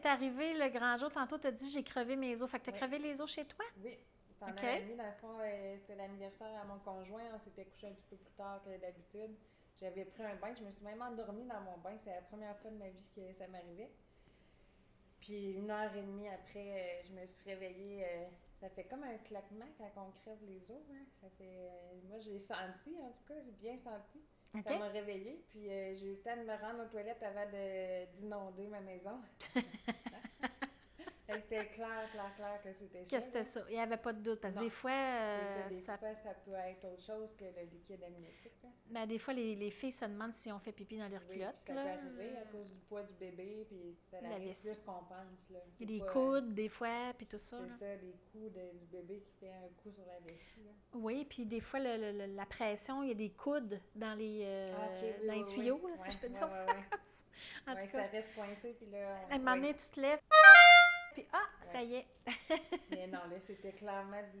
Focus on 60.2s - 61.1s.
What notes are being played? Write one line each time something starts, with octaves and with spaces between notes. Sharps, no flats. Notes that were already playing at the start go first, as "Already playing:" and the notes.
D#5
G5
F5